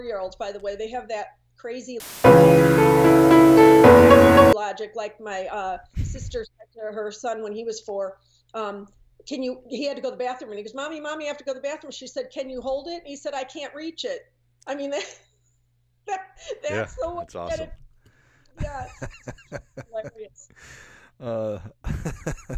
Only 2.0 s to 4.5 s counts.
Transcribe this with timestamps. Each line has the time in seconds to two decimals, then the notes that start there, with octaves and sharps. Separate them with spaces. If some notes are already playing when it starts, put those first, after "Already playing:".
2.24 C#2 C#3 E3 B4
2.78 A4
3.04 E4
3.31 E4
3.57 A4
3.84 F#1 E2 E3 B4
4.10 C#5
4.37 C#5